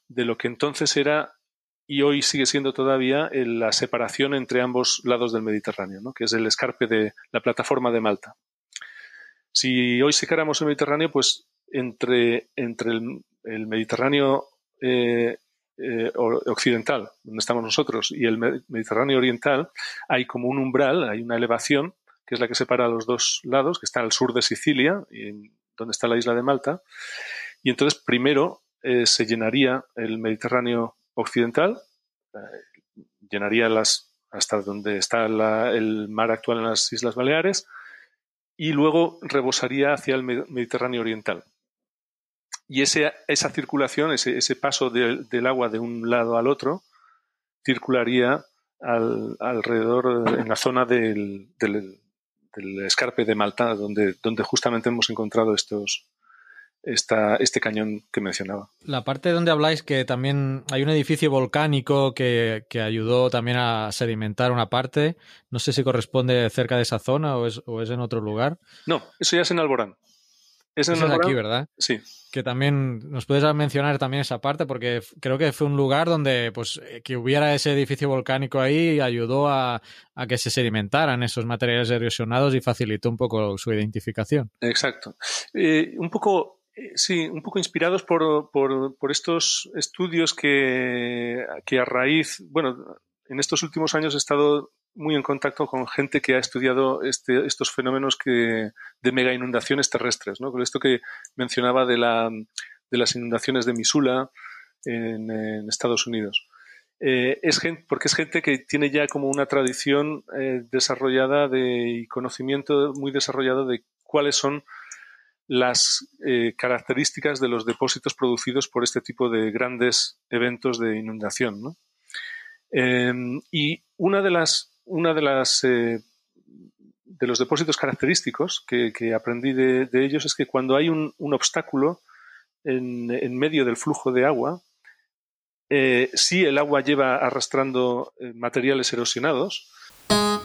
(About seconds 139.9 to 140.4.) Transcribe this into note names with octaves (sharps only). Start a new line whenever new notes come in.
G#3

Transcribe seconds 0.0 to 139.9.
de lo que entonces era y hoy sigue siendo todavía eh, la separación entre ambos lados del Mediterráneo, ¿no? que es el escarpe de la plataforma de Malta. Si hoy secáramos el Mediterráneo, pues entre, entre el, Mediterráneo eh, occidental, donde estamos nosotros, y el Mediterráneo oriental, hay como un umbral, hay una elevación que es la que separa los dos lados, que está al sur de Sicilia, y donde está la isla de Malta. Y entonces primero eh, se llenaría el Mediterráneo occidental, eh, llenaría las, hasta donde está el mar actual en las Islas Baleares, y luego rebosaría hacia el Mediterráneo oriental. Y ese, esa circulación, ese, ese paso del agua de un lado al otro, circularía alrededor en la zona del, del escarpe de Malta, donde, donde justamente hemos encontrado estos, esta, este cañón que mencionaba. La parte donde habláis que también hay un edificio volcánico que, que, ayudó también a sedimentar una parte, no sé si corresponde cerca de esa zona o es, o es en otro lugar. No, eso ya es en Alborán. Es, en aquí, ¿verdad? Sí. Que también nos puedes mencionar también esa parte, porque creo que fue un lugar donde, pues, eh, que hubiera ese edificio volcánico ahí ayudó a, que se sedimentaran esos materiales erosionados y facilitó un poco su identificación. Exacto. Eh, un poco, sí, un poco inspirados por, por, estos estudios que, que a raíz, bueno, en estos últimos años he estado muy en contacto con gente que ha estudiado este, estos fenómenos que, de mega inundaciones terrestres, ¿no? Con esto que mencionaba de, la, de las inundaciones de Missoula en, Estados Unidos. Eh, es gente, porque es gente que tiene ya como una tradición eh, desarrollada de, y conocimiento muy desarrollado de cuáles son las eh, características de los depósitos producidos por este tipo de grandes eventos de inundación. ¿no? y una de las una de las eh, de los depósitos característicos que, aprendí de, ellos es que cuando hay un, obstáculo en, medio del flujo de agua, eh, si el agua lleva arrastrando materiales erosionados,